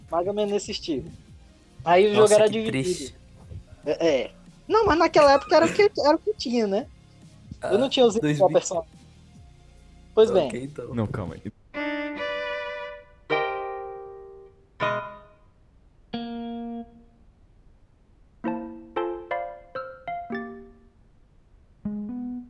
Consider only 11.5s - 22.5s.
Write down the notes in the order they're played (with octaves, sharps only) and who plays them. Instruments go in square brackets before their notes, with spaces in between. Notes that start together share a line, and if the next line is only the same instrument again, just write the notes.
[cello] D4 D#4
B4 D5
[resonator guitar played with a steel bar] G4 A#4 C5 D#5 G5
B2 G#3 D#5
[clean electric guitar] A#3
[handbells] A#3 E4 C5 A5
F4 A4 C5 G#5 A5 C6
C5 D5 F5 B5
C5 E6 F6
F5
A#3 G4 A6
[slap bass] G#3
B3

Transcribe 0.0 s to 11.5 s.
Mais ou menos nesse estilo. Aí o Nossa, jogo era que dividido. triste. É, é. Não, mas naquela época era o que, era o que tinha, né? Eu não tinha os 2000. personagem. Pois bem, Ok, então. Não, calma aí.